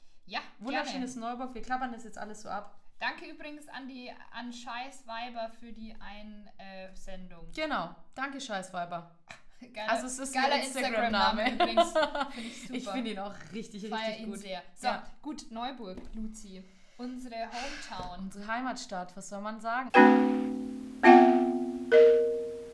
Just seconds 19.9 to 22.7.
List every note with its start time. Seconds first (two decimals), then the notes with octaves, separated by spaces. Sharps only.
19.94 A3 C4 D4 F#4 B4 G5
21.03 B3 C4 F4 E5 F#5 G5
21.92 A#4 D#5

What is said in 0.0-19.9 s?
ja, Wunderschönes gerne. Neuburg. Wir klappern das jetzt alles so ab. Danke übrigens an die an Scheiß Weiber für die Einsendung. Genau. Danke, Scheißweiber. Geiler, Also es ist ein geiler Instagram-Name. übrigens. Finde ich super. Ich finde ihn auch richtig, Feier richtig ihn gut. sehr. So, Ja. gut, Neuburg, Luzi. Unsere Hometown. Unsere Heimatstadt, was soll man sagen?